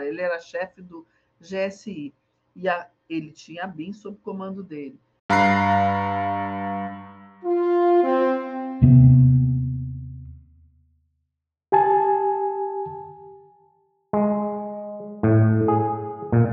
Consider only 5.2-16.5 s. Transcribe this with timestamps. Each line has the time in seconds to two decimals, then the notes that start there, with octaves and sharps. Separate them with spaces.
5.30 G2 F5 A#5 B5 F#6 C7
7.45 F4
8.02 C4
8.82 D#2 C3 B3 C4
11.72 G4 G#5 A5
14.13 G#3
15.23 A2
15.68 G#4
16.32 A#2